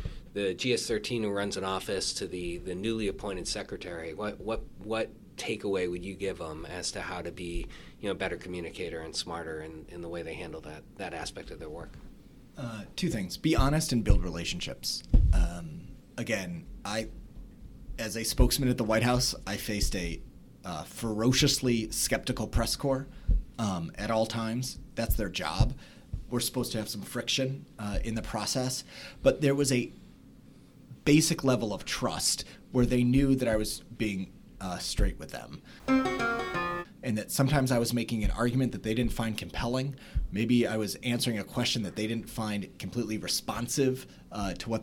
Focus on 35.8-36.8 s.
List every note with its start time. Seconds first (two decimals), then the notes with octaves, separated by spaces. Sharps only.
35.88 C4
36.05 F#4
36.19 A#3
36.39 F#4
36.54 F3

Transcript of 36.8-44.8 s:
And that sometimes I was making an argument that they didn't find compelling. Maybe I was answering a question that they didn't find completely responsive uh, to what